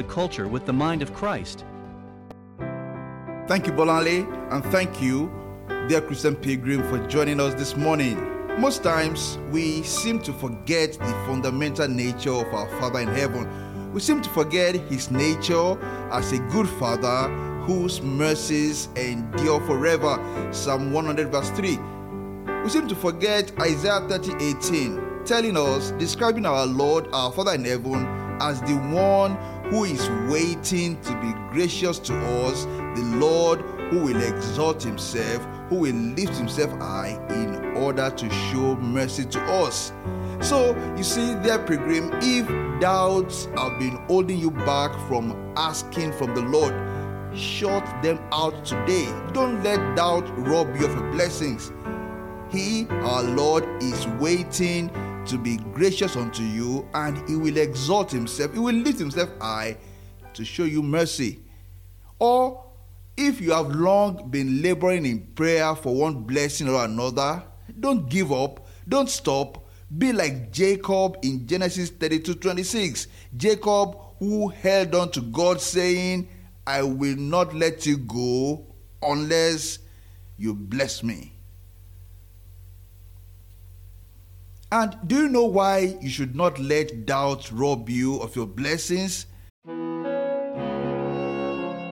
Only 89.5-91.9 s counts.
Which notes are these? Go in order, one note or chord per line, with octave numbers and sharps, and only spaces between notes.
E3 B3
C#4
C#2 C#3 B3
C#5
F3